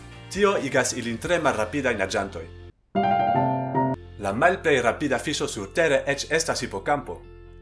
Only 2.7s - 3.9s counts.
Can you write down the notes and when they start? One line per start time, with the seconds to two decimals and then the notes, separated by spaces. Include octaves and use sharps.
2.95 G3 F5
3.03 G5
3.11 F5
3.19 G5
3.27 F5
3.34 C3 A5
3.74 C3 A#5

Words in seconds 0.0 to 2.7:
Tio igas ilin tre malrapidai nagiantoi.